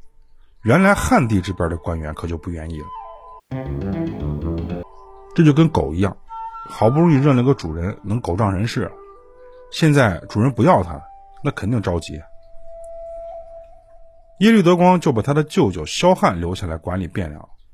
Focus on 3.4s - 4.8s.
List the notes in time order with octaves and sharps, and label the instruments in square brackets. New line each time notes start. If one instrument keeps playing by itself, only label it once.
[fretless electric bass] C3
C#2
G2
E3
G#1
D2
E2
G#1
F2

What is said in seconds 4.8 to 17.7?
这就跟狗一样，好不容易认了个主人，能狗仗人势了，现在主人不要他了，那肯定着急。耶律德光就把他的舅舅萧翰留下来管理汴梁，